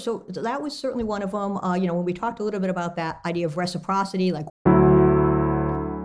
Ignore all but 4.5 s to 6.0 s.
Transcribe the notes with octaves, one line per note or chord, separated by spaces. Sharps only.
D2 F#3 E4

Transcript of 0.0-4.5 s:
So that was certainly one of them. Uh, you know, when we talked a little bit about that idea of reciprocity, like